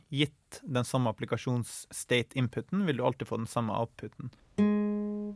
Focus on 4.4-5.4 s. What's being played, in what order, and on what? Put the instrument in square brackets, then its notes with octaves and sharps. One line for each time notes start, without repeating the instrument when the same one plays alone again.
[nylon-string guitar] G#3